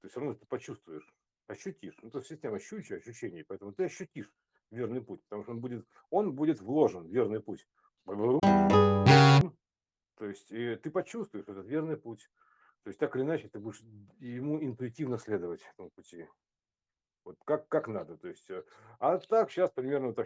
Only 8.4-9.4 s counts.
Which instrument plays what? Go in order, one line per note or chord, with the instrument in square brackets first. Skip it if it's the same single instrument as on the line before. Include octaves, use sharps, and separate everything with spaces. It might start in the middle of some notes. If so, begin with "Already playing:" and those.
[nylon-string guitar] E2 G3
G2 G#4
[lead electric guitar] C#3 [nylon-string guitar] G4 A#4 F#5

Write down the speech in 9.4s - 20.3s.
То есть ты почувствуешь этот верный путь. То есть так или иначе ты будешь ему интуитивно следовать этому пути. Вот как, как надо. То есть, э, а так сейчас примерно так